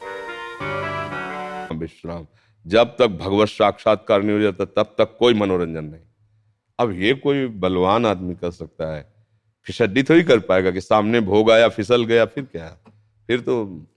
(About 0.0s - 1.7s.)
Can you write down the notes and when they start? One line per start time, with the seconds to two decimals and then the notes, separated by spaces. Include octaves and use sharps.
0.01 G2 A#4
0.27 F4
0.60 D2 G2 F#3 G3 C#4 D4
0.82 E4
1.12 E3 F#3 A3 C#4
1.29 D3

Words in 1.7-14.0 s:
विश्राम? जब तक भगवत साक्षात्कार नहीं हो जाता, तब तक कोई मनोरंजन नहीं। अब ये कोई बलवान आदमी कर सकता है। फिसड्डी थोड़ी कर पाएगा कि सामने भोग आया, फिसल गया, फिर क्या? फिर तो